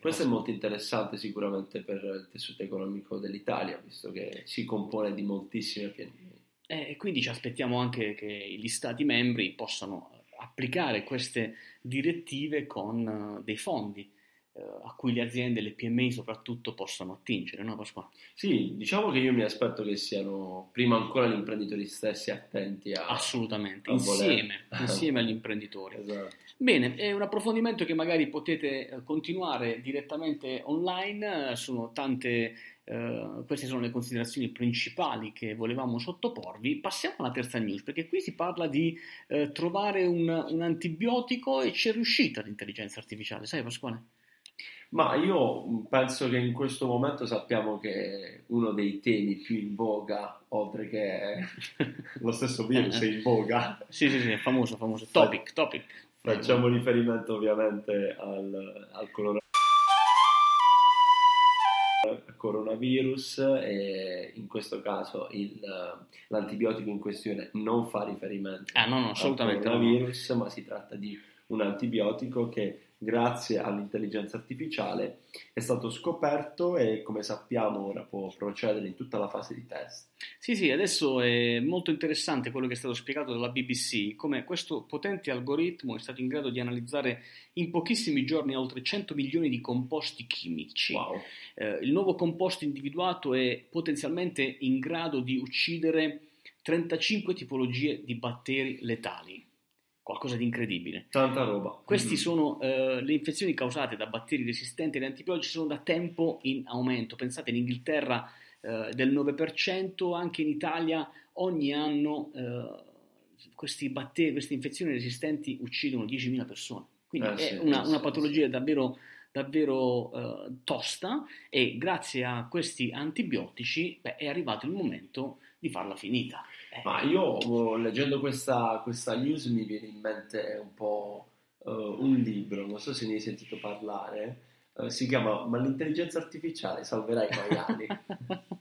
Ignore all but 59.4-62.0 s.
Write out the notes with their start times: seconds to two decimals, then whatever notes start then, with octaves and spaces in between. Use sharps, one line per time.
59.54 D6
59.89 G5
59.98 A5
60.06 B5
60.15 C6
60.24 D6
60.59 B5
61.59 A5
61.65 G5